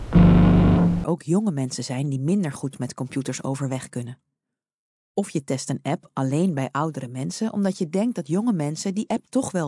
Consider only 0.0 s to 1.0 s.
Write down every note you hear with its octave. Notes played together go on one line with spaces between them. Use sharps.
G1 F3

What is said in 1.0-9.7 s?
ook jonge mensen zijn die minder goed met computers overweg kunnen. Of je test een app alleen bij oudere mensen omdat je denkt dat jonge mensen die app toch wel